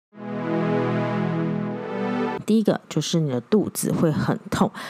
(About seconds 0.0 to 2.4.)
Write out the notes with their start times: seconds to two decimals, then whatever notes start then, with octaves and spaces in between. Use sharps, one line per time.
0.12 B2 E3 G#3
1.69 G3 B3 A4